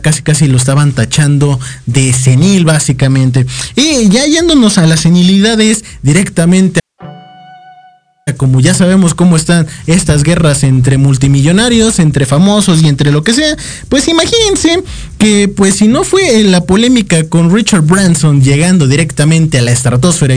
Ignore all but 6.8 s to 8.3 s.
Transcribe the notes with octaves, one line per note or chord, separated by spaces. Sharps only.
D3 F3 G3 F#5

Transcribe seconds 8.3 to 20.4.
a como ya sabemos cómo están estas guerras entre multimillonarios, entre famosos y entre lo que sea, pues imagínense que pues si no fue la polémica con Richard Branson llegando directamente a la estratosfera